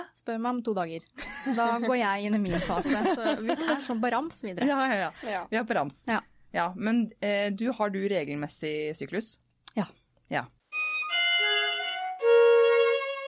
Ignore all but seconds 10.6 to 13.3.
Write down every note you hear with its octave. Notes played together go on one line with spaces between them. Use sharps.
D#6
F5 F#6
G#4
F#5
A#4 C#5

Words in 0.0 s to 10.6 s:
Spør meg om to dager. Da går jeg inn i min fase. Så vi er sånn på rams videre. Ja, ja, ja. Ja. Vi er på rams. Ja. Ja, Men eh, du, har du regelmessig syklus? ja. Ja.